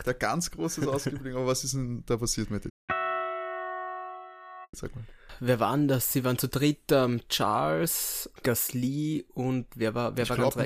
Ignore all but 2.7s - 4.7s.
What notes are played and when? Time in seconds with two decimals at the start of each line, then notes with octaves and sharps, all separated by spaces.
2.90 F#4 E5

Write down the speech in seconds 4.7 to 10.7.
Sag mal. Wer waren das? Sie waren zu dritt ähm, Charles, Gasly und wer war, wer ich war glaub, ganz